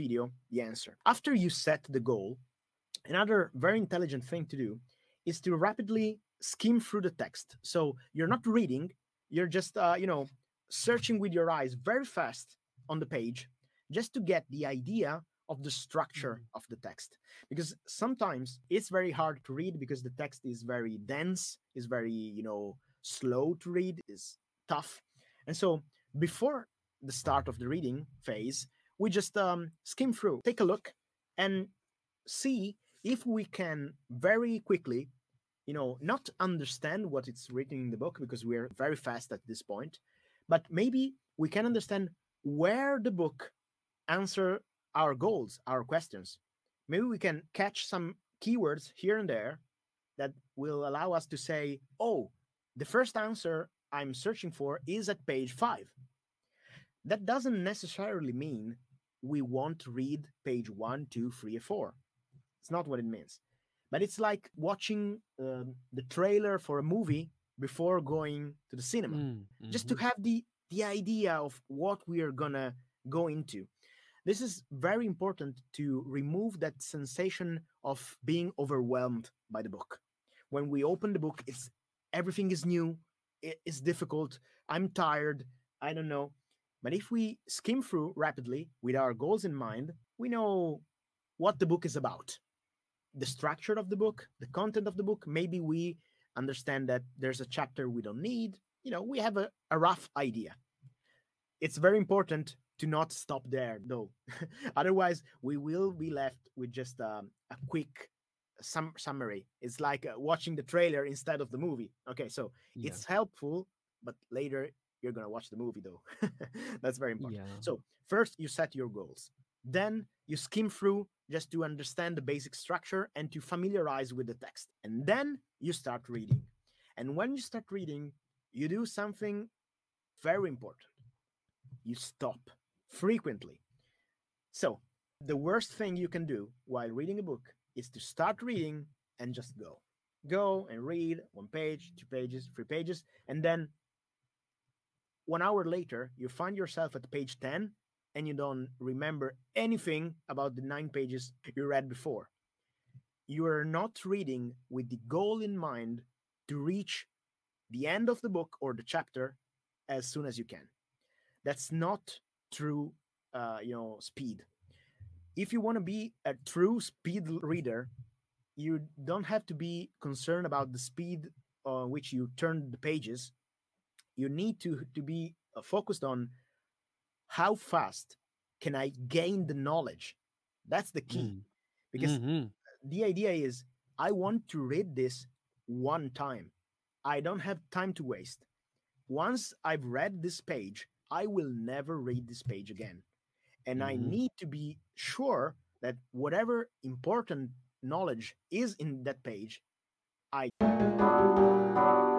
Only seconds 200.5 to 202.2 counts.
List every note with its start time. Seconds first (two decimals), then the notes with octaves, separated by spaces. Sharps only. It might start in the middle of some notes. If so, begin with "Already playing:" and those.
200.61 A#2 A3
200.80 G#3
200.98 F#3 G#3 B3 D4
201.18 G3
201.36 A#2 G3
201.75 F#3 B3 D4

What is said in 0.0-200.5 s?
video the answer. After you set the goal, another very intelligent thing to do is to rapidly skim through the text. So you're not reading, you're just, uh, you know, searching with your eyes very fast on the page just to get the idea of the structure mm-hmm. of the text because sometimes it's very hard to read because the text is very dense is very you know slow to read is tough and so before the start of the reading phase, we just um, skim through, take a look, and see if we can very quickly, you know, not understand what it's written in the book because we're very fast at this point, but maybe we can understand where the book answer our goals, our questions. Maybe we can catch some keywords here and there that will allow us to say, oh, the first answer I'm searching for is at page five that doesn't necessarily mean we won't read page one, two, three, or four. It's not what it means. But it's like watching um, the trailer for a movie before going to the cinema, mm, mm-hmm. just to have the the idea of what we are gonna go into. This is very important to remove that sensation of being overwhelmed by the book. When we open the book, it's everything is new, it's difficult. I'm tired. I don't know. But if we skim through rapidly with our goals in mind, we know what the book is about. The structure of the book, the content of the book. Maybe we understand that there's a chapter we don't need. You know, we have a, a rough idea. It's very important to not stop there, though. Otherwise, we will be left with just um, a quick sum- summary. It's like uh, watching the trailer instead of the movie. Okay, so yeah. it's helpful, but later you're going to watch the movie though that's very important yeah. so first you set your goals then you skim through just to understand the basic structure and to familiarize with the text and then you start reading and when you start reading you do something very important you stop frequently. So, the worst thing you can do while reading a book is to start reading and just go. Go and read one page, two pages, three pages, and then one hour later, you find yourself at page 10 and you don't remember anything about the nine pages you read before. You are not reading with the goal in mind to reach the end of the book or the chapter as soon as you can. That's not true, uh, you know, speed. If you want to be a true speed reader, you don't have to be concerned about the speed on which you turn the pages. You need to to be uh, focused on how fast can I gain the knowledge. That's the key, Mm. because Mhm. the idea is I want to read this one time. I don't have time to waste. Once I've read this page, I will never read this page again. And I Mhm. need to be sure that whatever important knowledge is in that page, I